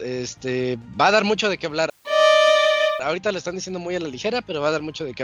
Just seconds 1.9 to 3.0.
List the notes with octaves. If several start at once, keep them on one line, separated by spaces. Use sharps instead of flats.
D5 D#5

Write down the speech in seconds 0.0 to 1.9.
Este, va a dar mucho de qué hablar.